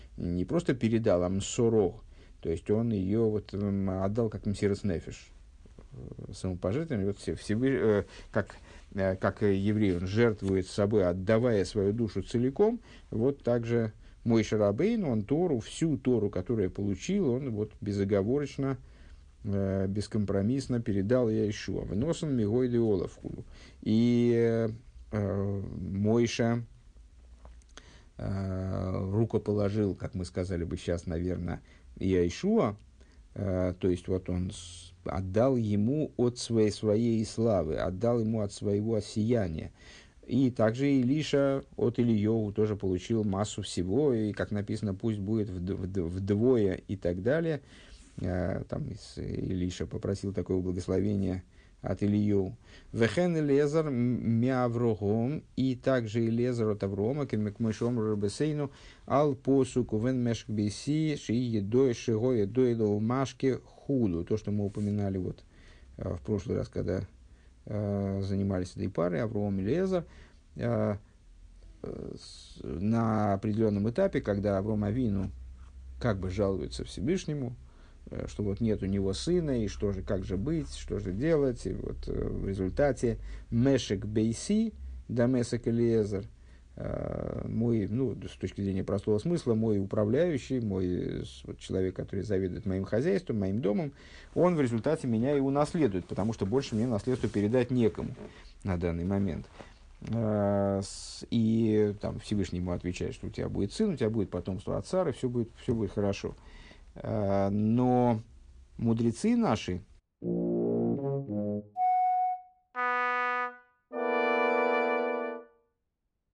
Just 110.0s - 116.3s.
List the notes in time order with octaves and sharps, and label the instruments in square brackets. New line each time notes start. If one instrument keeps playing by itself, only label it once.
[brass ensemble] A#1
C#3
G#2
[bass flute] F#5
[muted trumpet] B3
[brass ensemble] A#3 B3 E4 A4 B4 D5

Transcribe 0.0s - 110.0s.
не просто передал, а мсорох. То есть он ее вот отдал как мсирос нефиш. Э, самопожертвование, вот все, все, э, как, э, как еврей, он жертвует собой, отдавая свою душу целиком, вот также мой Шарабейн, он Тору, всю Тору, которую получил, он вот безоговорочно, бескомпромиссно передал я Ишуа. Выносом Мигой Олафхулу. И э, э, Мойша, э, рукоположил, как мы сказали бы сейчас, наверное, Иешуа, э, то есть вот он отдал ему от своей, своей славы, отдал ему от своего сияния. И также Илиша от Ильеву тоже получил массу всего, и, как написано, пусть будет вдвое и так далее. Э, там Илиша попросил такое благословение– от Илью. Вехен Лезар Мяврогом, и также Лезар от Аврома, Кемекмышом Рабесейну, Ал Посуку Вен Мешк Беси, Ши Едой Шиго Едой Машке Худу. То, что мы упоминали вот э, в прошлый раз, когда э, занимались этой парой, Авром и Лезар, э, на определенном этапе, когда Авром Авину как бы жалуется Всевышнему, Э, что вот нет у него сына, и что же, как же быть, что же делать. И вот э, в результате Мешек Бейси, Дамесек Элиезер, э, мой, ну, с точки зрения простого смысла, мой управляющий, мой вот, человек, который заведует моим хозяйством, моим домом, он в результате меня и унаследует, потому что больше мне наследство передать некому на данный момент. И там Всевышний ему отвечает, что у тебя будет сын, у тебя будет потомство от Сары, все будет, все будет хорошо. Э, но мудрецы наши,